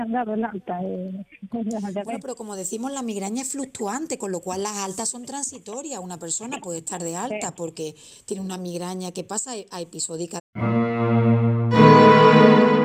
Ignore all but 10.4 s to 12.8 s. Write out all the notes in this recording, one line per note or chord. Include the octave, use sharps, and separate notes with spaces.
A#2
D#3 G#3 A3 B3 B4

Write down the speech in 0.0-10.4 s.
han dado el alta. Eh, bueno, pero como decimos, la migraña es fluctuante, con lo cual las altas son transitorias. Una persona puede estar de alta porque tiene una migraña que pasa a episódica